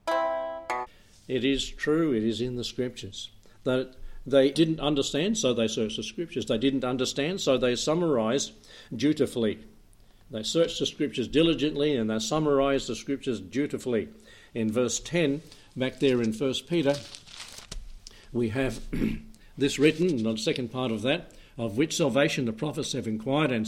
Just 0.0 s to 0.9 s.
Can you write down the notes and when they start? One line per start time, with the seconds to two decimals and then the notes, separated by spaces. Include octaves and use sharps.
0.07 C4 E4
0.70 B2